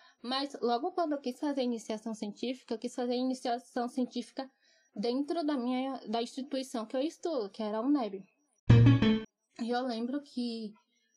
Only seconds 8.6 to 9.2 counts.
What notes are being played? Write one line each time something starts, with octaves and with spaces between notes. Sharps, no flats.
A#2 A#3
C#4
A3